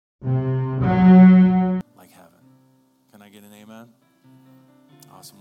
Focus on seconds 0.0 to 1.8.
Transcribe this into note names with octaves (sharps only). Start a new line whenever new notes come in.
C3
F#3